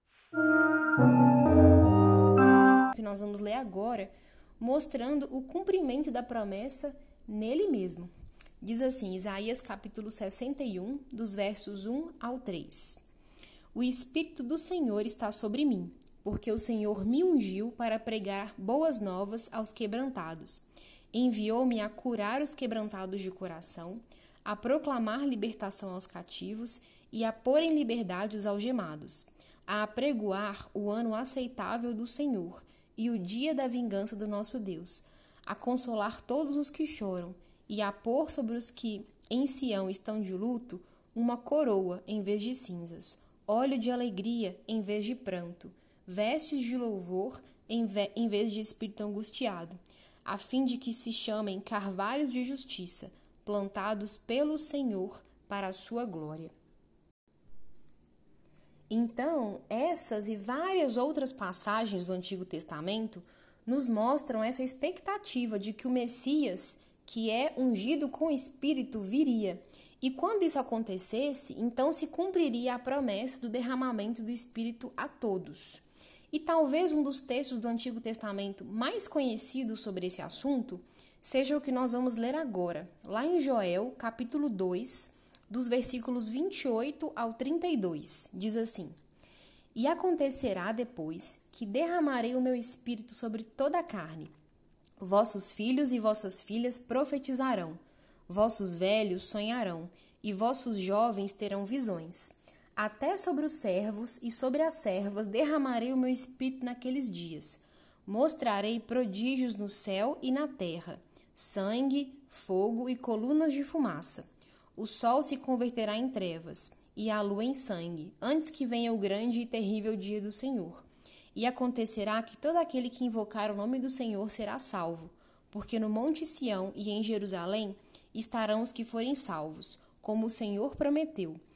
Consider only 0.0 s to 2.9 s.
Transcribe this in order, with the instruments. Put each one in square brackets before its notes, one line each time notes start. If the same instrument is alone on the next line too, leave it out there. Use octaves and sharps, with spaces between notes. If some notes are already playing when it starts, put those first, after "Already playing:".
[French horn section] A#2 E4 [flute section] D#4 F6
[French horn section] A2 E3 [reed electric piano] C3 B3 C#4 [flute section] D5 G#5 A5
[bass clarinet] F2 [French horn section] A#3 [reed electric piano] D#4 [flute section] G5
[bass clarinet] G#2 [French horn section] G3 [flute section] A#5 D#6
[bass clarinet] C4 [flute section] B5 D6 G6 [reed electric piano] E6